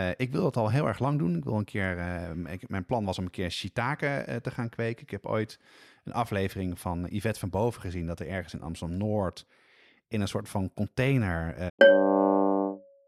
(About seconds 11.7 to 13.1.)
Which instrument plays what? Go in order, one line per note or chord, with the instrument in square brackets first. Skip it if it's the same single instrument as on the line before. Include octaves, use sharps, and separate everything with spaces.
[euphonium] G2 [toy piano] C#5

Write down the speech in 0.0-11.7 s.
ik wil het al heel erg lang doen. Ik wil een keer. mijn plan was om een keer shiitake te gaan kweken. Ik heb ooit een aflevering van Yvette van Boven gezien dat er ergens in Amsterdam Noord in een soort van container